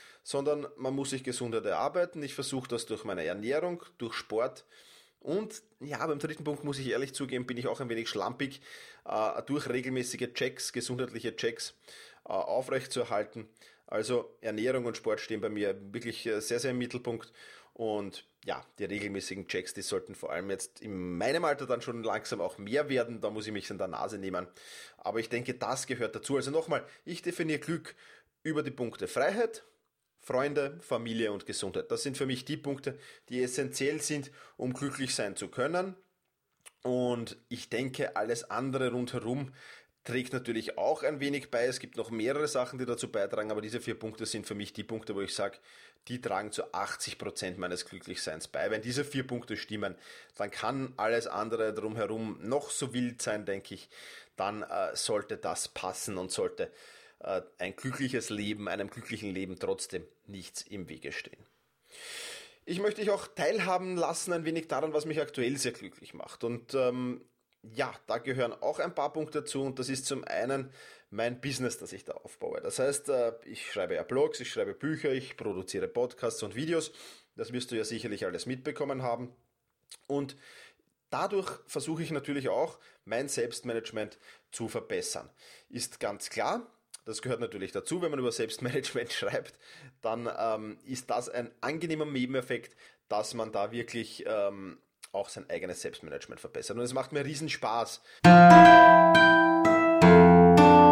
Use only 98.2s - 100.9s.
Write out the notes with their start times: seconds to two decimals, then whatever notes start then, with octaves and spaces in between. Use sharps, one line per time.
98.24 F3
98.50 E4
98.65 G5
99.15 G5
99.65 E5
100.02 F2
100.57 D4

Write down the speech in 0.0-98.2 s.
sondern man muss sich Gesundheit erarbeiten. Ich versuche das durch meine Ernährung, durch Sport und ja, beim dritten Punkt muss ich ehrlich zugeben, bin ich auch ein wenig schlampig, äh, durch regelmäßige Checks, gesundheitliche Checks äh, aufrechtzuerhalten. Also Ernährung und Sport stehen bei mir wirklich äh, sehr, sehr im Mittelpunkt. Und ja, die regelmäßigen Checks, die sollten vor allem jetzt in meinem Alter dann schon langsam auch mehr werden. Da muss ich mich in der Nase nehmen. Aber ich denke, das gehört dazu. Also nochmal, ich definiere Glück über die Punkte Freiheit, Freunde, Familie und Gesundheit. Das sind für mich die Punkte, die essentiell sind, um glücklich sein zu können. Und ich denke, alles andere rundherum trägt natürlich auch ein wenig bei. Es gibt noch mehrere Sachen, die dazu beitragen, aber diese vier Punkte sind für mich die Punkte, wo ich sage, die tragen zu 80 Prozent meines Glücklichseins bei. Wenn diese vier Punkte stimmen, dann kann alles andere drumherum noch so wild sein, denke ich. Dann äh, sollte das passen und sollte äh, ein glückliches Leben, einem glücklichen Leben trotzdem nichts im Wege stehen. Ich möchte dich auch teilhaben lassen ein wenig daran, was mich aktuell sehr glücklich macht. Und ähm, ja, da gehören auch ein paar Punkte dazu und das ist zum einen mein Business, das ich da aufbaue. Das heißt, äh, ich schreibe ja Blogs, ich schreibe Bücher, ich produziere Podcasts und Videos. Das wirst du ja sicherlich alles mitbekommen haben. Und dadurch versuche ich natürlich auch, mein Selbstmanagement zu verbessern. Ist ganz klar, das gehört natürlich dazu, wenn man über Selbstmanagement schreibt, dann ähm, ist das ein angenehmer Nebeneffekt, dass man da wirklich ähm, auch sein eigenes Selbstmanagement verbessern. Und es macht mir riesen Spaß,